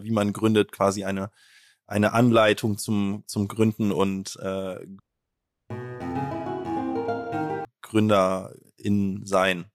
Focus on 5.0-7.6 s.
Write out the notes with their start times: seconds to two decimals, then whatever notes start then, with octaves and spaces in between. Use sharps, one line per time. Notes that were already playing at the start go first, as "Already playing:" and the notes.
5.70 B2
6.00 F2
6.15 C#3
6.31 E4
6.46 F#4
6.65 E2
6.77 C4
6.95 A#4
7.08 F5
7.32 D#3
7.50 G4